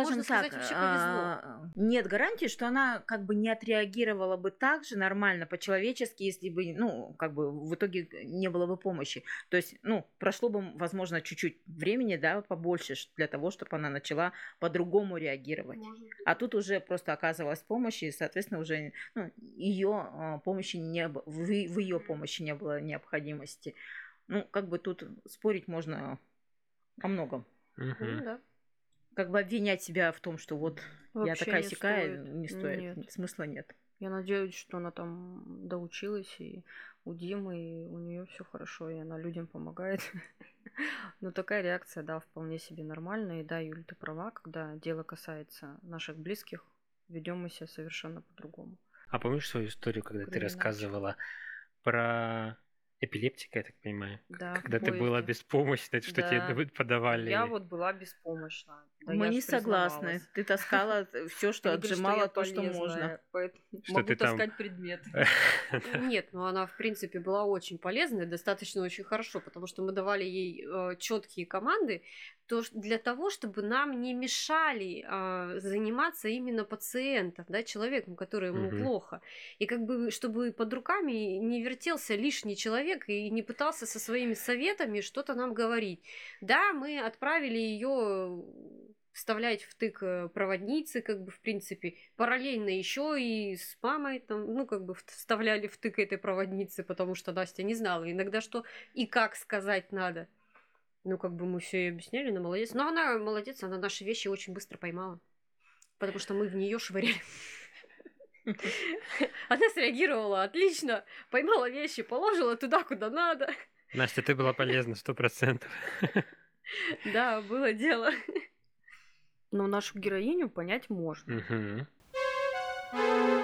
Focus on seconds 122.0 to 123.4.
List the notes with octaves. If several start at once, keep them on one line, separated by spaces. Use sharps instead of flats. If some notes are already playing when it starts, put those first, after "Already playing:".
C5 C#5
F#5
B3 G#4 A4 C5